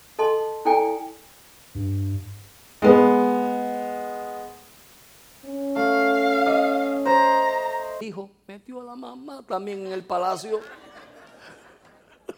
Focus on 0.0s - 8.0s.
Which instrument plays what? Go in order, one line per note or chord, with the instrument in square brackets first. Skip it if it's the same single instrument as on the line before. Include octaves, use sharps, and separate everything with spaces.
[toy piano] A4 D#5 A5 C6
E4 A4 D5 G5 G#5 A#5
[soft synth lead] G2
[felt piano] G#3 B3
[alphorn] C#4
[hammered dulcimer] A3 [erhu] F5
[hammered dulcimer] D#5
[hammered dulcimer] C5 [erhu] A#5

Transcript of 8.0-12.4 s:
hijo, metió a la mamá también en el palacio.